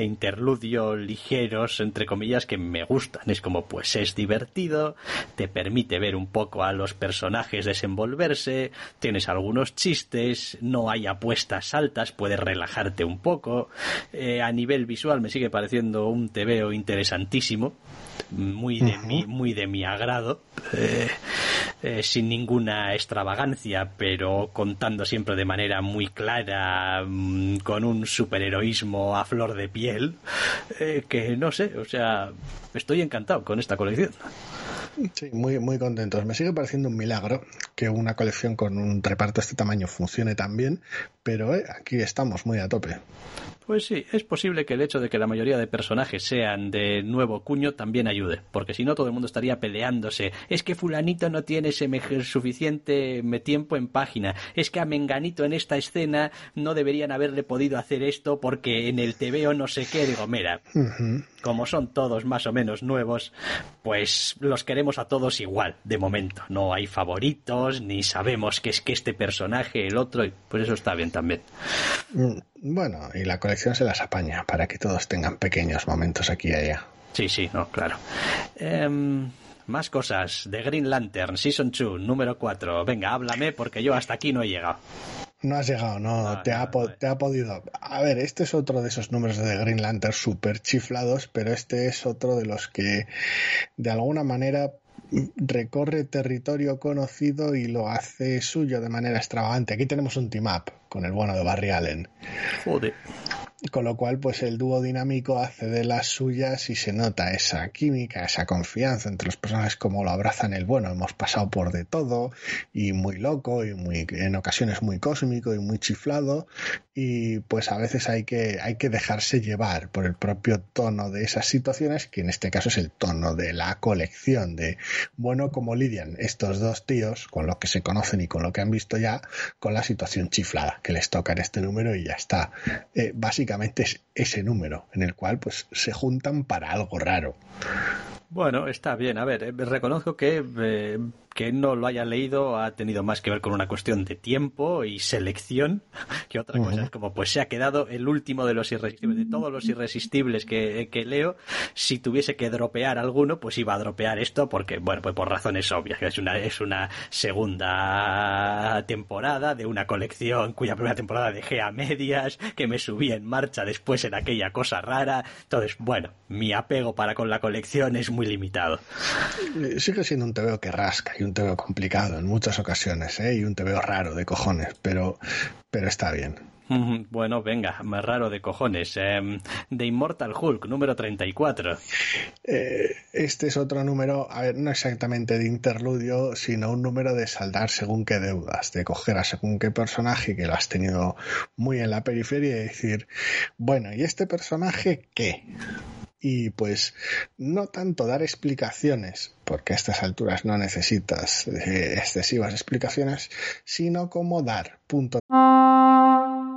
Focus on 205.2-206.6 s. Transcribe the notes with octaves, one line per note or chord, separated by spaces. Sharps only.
C4